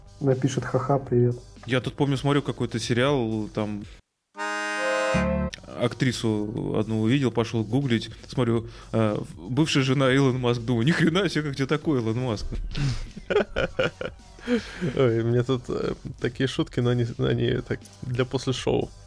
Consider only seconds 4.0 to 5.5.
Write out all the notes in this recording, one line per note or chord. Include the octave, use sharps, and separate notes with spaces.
G#3 D#4
C5 E5
D2 F#3 A3